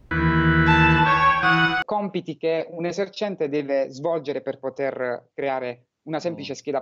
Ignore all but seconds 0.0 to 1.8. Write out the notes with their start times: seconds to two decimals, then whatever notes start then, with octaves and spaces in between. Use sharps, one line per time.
0.11 D#2 E3 B4
0.66 A5
1.06 C#5 G5
1.43 E3 F#5 D#6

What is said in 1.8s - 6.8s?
compiti che un esercente deve svolgere per poter creare una semplice mm. scheda